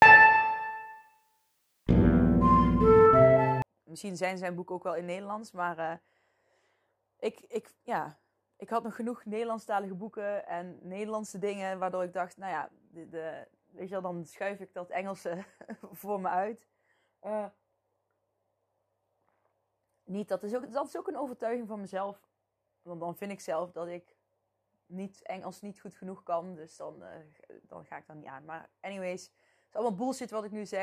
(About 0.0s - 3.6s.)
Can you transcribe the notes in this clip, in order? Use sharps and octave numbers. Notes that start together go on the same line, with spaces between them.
A5
A#1 E2 G2
C6
A4
C3 E5
A5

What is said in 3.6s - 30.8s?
Misschien zijn zijn boeken ook wel in Nederlands, maar uh, ik, ik, ja, ik had nog genoeg Nederlandstalige boeken en Nederlandse dingen, waardoor ik dacht, nou ja, de, weet je wel, dan schuif ik dat Engelse voor me uit. Uh, niet, dat is, ook, dat is ook een overtuiging van mezelf. Want dan vind ik zelf dat ik niet Engels niet goed genoeg kan. Dus dan, uh, dan ga ik dan niet aan. Maar anyways, het is allemaal bullshit wat ik nu zeg.